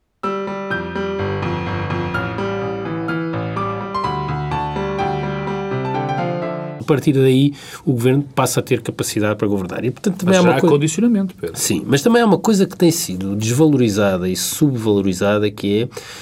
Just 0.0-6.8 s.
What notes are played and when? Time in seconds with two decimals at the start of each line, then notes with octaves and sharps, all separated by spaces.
0.23 G3 E6
0.47 G3
0.70 F2 G6
0.95 G3
1.19 G1
1.43 F2
1.66 G1
1.90 F2
2.14 A1 F6
2.38 G3
2.61 A1
2.85 E3
3.08 E3 F6
3.33 A1
3.56 G3 D6
3.81 G3
3.94 C6
4.04 D2 B5
4.28 D2
4.51 D2 A5
4.76 G3
4.99 D2 G5
5.23 G3
5.47 G3
5.71 C3
5.85 A5
5.94 D3 G5
6.09 G5
6.18 F3 F5
6.42 D3 E5